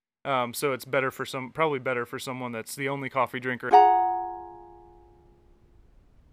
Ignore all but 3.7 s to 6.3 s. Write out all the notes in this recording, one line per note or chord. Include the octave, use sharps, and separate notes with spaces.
F4 G#4 F#5 A#5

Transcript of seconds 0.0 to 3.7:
Um, so it's better for some, probably better for someone that's the only coffee drinker